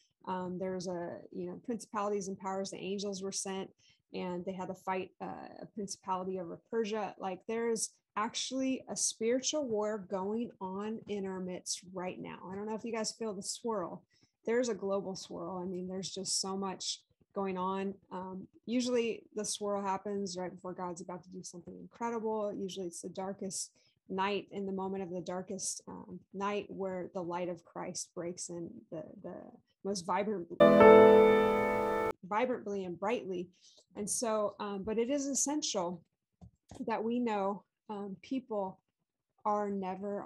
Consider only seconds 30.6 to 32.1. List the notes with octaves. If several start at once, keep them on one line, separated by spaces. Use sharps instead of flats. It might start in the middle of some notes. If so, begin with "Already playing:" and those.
Already playing: E3 G#3 B3 D5 E5
A4